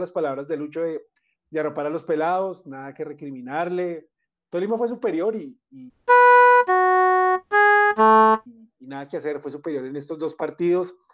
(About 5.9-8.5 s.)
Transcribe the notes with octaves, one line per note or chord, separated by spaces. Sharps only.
B4
F#4
G#4
A3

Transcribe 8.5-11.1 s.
nada que hacer, fue superior en estos dos partidos.